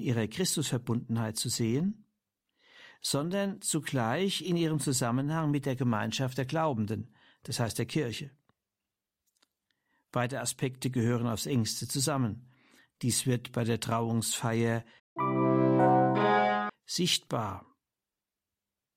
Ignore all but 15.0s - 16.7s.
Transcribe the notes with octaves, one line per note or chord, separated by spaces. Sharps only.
C3 G3 E4 B5 D6
C5 F#5 A#5
G#3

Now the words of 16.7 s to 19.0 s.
sichtbar.